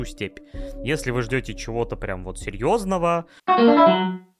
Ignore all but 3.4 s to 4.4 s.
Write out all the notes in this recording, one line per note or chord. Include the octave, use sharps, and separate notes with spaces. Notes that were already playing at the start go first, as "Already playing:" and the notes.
F#4
A#3
D4
E4
F#3